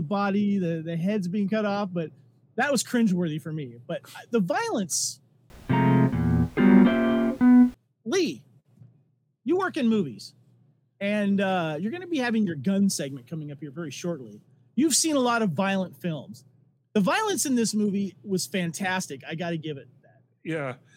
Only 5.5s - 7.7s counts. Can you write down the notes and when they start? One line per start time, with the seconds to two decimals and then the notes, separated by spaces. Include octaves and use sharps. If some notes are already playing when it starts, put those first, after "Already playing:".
5.69 C3 F3 G#3 A3 A#5
6.12 E2 A#2
6.57 F#3 G3 B3 F4 G4 G#4
6.85 A#3 C#4 F4 G4 C5 E5
7.41 B3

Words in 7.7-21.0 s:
Lee, you work in movies, and uh, you're going to be having your gun segment coming up here very shortly. You've seen a lot of violent films. The violence in this movie was fantastic. I got to give it that. Yeah,